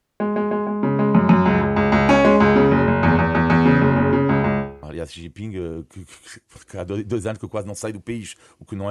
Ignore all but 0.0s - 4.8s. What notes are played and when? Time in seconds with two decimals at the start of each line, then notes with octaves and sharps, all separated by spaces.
0.20 G#3
0.36 G#3
0.51 G#3
0.67 G#3
0.83 C#3
0.99 G#3
1.15 F#2
1.29 F#2
1.46 C#2
1.62 C#2
1.76 C#2
1.92 C#2
2.09 C#4
2.25 G#3
2.40 C#2
2.56 C#3
2.71 F#1
2.88 F#1
3.03 E2
3.19 E2
3.35 E2
3.50 E2
3.65 C#3
3.81 F#1
3.96 C#3
4.13 C#3
4.29 C#2
4.44 C#2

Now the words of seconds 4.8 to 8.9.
Aliás, Xi Jinping, que, que, que há dois anos que quase não sai do país, o que não